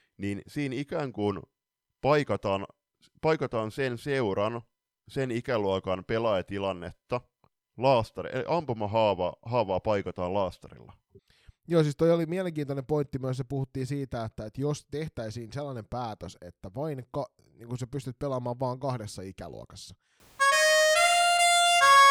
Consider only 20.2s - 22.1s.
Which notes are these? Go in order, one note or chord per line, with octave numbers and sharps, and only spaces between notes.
C#5
D#5
F5
F5
C#5